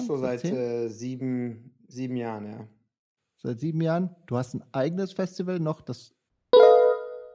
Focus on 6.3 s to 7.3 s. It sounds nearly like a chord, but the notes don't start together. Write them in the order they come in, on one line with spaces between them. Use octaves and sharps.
B4 A4 F5 D#5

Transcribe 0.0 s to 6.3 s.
Ach so, seit, seit äh, sieben, sieben Jahren, ja. Seit sieben Jahren. Du hast ein eigenes Festival noch, das